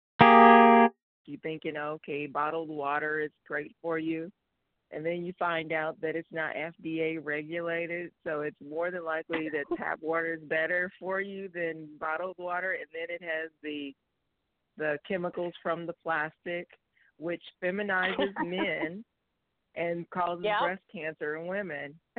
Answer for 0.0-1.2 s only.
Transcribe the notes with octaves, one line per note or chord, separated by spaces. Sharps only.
A#3 G4 G#4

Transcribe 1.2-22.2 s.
You thinking, okay, bottled water is great for you, and then you find out that it's not FDA regulated, so it's more than likely that tap water is better for you than bottled water, and then it has the the chemicals from the plastic, which feminizes men and causes Yep. breast cancer in women.